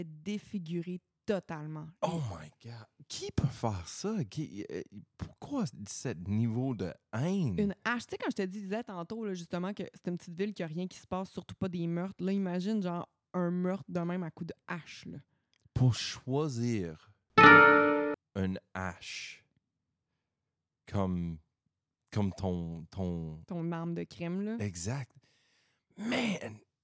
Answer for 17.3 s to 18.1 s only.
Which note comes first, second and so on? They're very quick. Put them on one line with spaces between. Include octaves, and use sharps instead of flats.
A4 D#5 D4 A#4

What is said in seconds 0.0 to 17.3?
défigurée totalement. Oh my God. Qui peut faire ça? Qui- euh, pourquoi ce niveau de haine? Une hache. Tu sais, quand je te disais tantôt, là, justement, que c'est une petite ville qui a rien qui se passe, surtout pas des meurtres. Là, imagine, genre, un meurtre de même à coup de hache. Là. Pour choisir